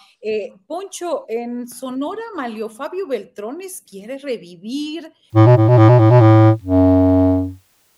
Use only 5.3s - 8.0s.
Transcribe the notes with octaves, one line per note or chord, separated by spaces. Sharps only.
A2
B2
A2
B2
A2
B2
A2
B2
A2
F#2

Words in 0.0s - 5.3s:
Eh, Poncho, en Sonora, Malio Fabio Beltrones quiere revivir,